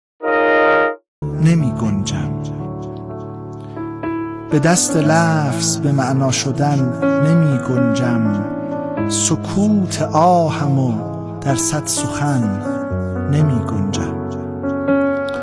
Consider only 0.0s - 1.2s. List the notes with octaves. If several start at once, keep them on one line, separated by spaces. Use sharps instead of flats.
D#4 F4 G#4 A#4 C#5 D#5